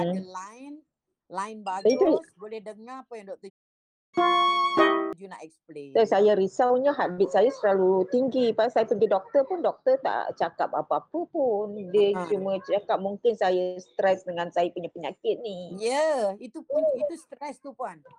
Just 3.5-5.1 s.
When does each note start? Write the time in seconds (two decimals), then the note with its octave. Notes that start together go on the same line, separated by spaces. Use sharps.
4.17 F4 C#6
4.77 E4 G4 D#5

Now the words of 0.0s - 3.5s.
ada line, line tu- bagus, boleh dengar apa yang Dr.